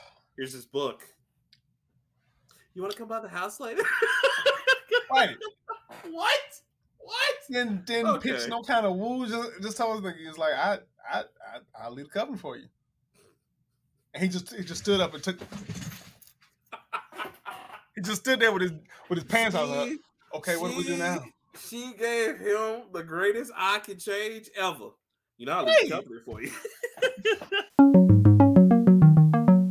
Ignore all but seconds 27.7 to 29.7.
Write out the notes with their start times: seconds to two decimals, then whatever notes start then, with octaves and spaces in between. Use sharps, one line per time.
27.79 C#4
27.94 F#3
28.09 G#2
28.25 G#2
28.40 C#4
28.56 F#3
28.71 A#3
28.87 F#3
29.02 D#3
29.17 D#3
29.34 A#3
29.48 F#3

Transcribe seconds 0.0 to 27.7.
here's this book. You want to come by the house later? right. what? What? Didn't didn't pitch no kind of woo. Just just told us he was like, I I I I'll leave the coven for you. And he just he just stood up and took. He just stood there with his with his pants out. Like, She- okay, what do we do now? She gave him the greatest I can change ever. You know, I'll Hey. leave the company for you.